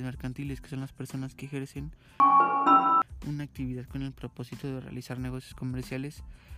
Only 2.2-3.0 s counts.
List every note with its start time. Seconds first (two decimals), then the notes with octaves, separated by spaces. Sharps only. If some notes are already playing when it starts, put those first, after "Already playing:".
Already playing: C#4 G#5 C#6
2.40 B4
2.66 C#4 B5 E6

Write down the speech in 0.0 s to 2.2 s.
mercantiles, que son las personas que ejercen